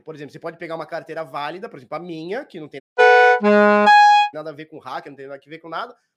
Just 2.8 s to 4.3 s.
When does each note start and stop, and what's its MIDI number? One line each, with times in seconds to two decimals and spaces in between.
2.98 3.34 69
2.98 3.34 71
2.98 3.34 78
3.42 3.84 56
3.86 4.23 80